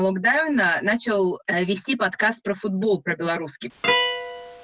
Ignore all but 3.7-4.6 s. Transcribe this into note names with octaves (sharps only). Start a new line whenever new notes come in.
B4 F5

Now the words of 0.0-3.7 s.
локдауна начал э, вести подкаст про футбол, про белорусский,